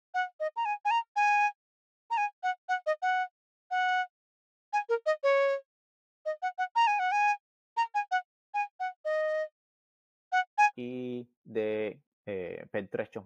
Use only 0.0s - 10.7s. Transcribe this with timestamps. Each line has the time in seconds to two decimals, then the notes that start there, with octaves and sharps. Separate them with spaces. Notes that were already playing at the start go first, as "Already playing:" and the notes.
0.14 F#5
0.40 D#5
0.56 A#5
0.65 G#5
0.85 G#5
0.91 A#5
1.16 G#5
2.11 A#5
2.17 G#5
2.43 F#5
2.69 F#5
2.86 D#5
3.02 F#5
3.71 F#5
4.73 G#5
4.89 A#4
5.06 D#5
5.23 C#5
6.26 D#5
6.42 F#5
6.58 F#5
6.76 A#5
6.87 G#5
6.99 F#5
7.12 G#5
7.77 A#5
7.95 G#5
8.11 F#5
8.54 G#5
8.80 F#5
9.05 D#5
10.32 F#5
10.58 G#5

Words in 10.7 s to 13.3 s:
y de eh, pertrechos